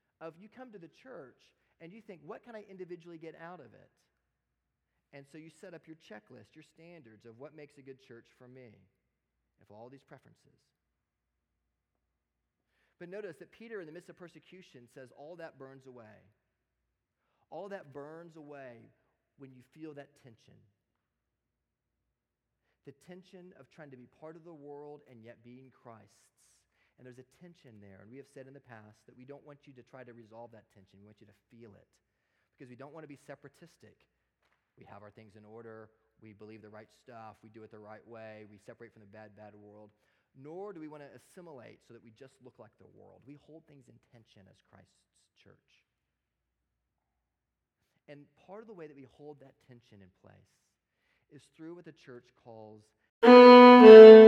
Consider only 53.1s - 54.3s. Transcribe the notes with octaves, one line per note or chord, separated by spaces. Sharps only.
B3
A3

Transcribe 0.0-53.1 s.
of you come to the church and you think, what can I individually get out of it? And so you set up your checklist, your standards of what makes a good church for me, and for all these preferences. But notice that Peter, in the midst of persecution, says all that burns away. All that burns away when you feel that tension. The tension of trying to be part of the world and yet being Christ's. And there's a tension there. And we have said in the past that we don't want you to try to resolve that tension. We want you to feel it because we don't want to be separatistic. We have our things in order. We believe the right stuff. We do it the right way. We separate from the bad, bad world. Nor do we want to assimilate so that we just look like the world. We hold things in tension as Christ's church. And part of the way that we hold that tension in place is through what the church calls